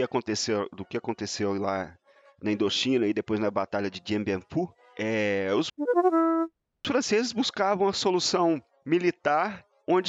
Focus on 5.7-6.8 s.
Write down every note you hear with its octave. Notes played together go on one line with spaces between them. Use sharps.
D4
B4
F4
F#4
E4